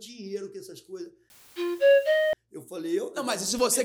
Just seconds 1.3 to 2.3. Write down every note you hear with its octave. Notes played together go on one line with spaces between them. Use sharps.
F4
C#5
D#5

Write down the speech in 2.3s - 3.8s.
Eu falei, eu. Não, mas se você